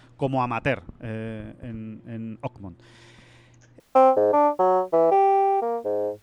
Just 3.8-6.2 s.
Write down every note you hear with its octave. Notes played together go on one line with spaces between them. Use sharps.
C4
G#2
D4
F#3
E3
G4
A#3
G#2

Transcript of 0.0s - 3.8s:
como amateur en, en Oakmont.